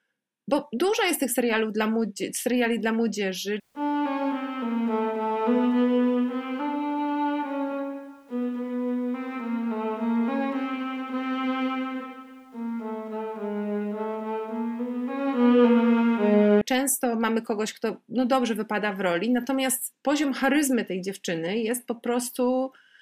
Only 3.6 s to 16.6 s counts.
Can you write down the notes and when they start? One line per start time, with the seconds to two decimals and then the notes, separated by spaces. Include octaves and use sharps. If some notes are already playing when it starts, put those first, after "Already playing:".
3.77 D4
4.05 C#4
4.34 C4
4.62 A#3
4.90 A3
5.18 A3
5.47 B3
5.74 B3
6.31 C4
6.59 D4
7.45 C#4
8.30 B3
8.58 B3
9.14 C4
9.42 A#3
9.71 A3
9.99 A#3
10.27 C#4
10.55 C4
11.12 C4
12.54 A#3
12.82 A3
13.10 A3
13.39 G#3
13.94 A3
14.22 A3
14.51 A#3
14.79 B3
15.08 C#4
15.36 B3
15.64 A#3
16.20 G#3